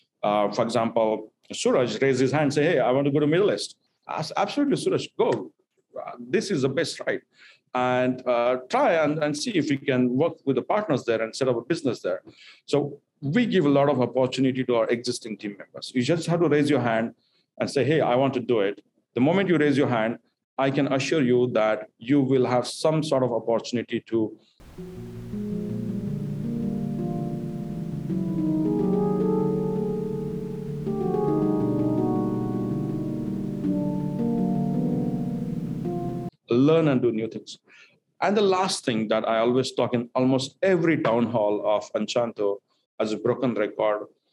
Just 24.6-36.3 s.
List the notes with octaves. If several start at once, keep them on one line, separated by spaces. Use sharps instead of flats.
F3 F#4
A#2
A#2
G#3
F3
A#2
G3
D3
D3
A#3
G3
D3
E3 F4
C#3
C#3
G#3
E3
C#3
F#3 E4
D#3
D#4
D#3
A#3 G#4
F#3 G4
G#4
D#3
F#3 A4
D3
D3
A3 G#4
F#3
D3
F3
D3
D3
A3 G4
F3 F#4
G#4
D3 D#4
G3 D#4
B2 D4
B2 D#4
A#3 F#4
G3
B2
G3 F4
D3 E4
D3 D#4
A#3
G3
D3
F#3 D4
D3
D3
A#3
F#3
D3
E3 B3
C3
C3
A3
E3
C3
F3 F4
E4
C3
F4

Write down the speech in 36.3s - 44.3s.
learn and do new things. And the last thing that i always talk in almost every town hall of anchanto as a broken record